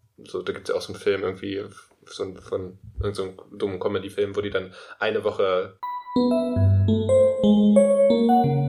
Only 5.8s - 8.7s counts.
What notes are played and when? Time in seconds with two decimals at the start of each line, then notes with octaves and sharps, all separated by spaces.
5.83 B5
6.16 B3
6.31 E5
6.56 G2
6.88 A3
7.09 C5
7.44 G#3
7.76 C#5
8.10 A#3
8.29 F#5
8.44 C#3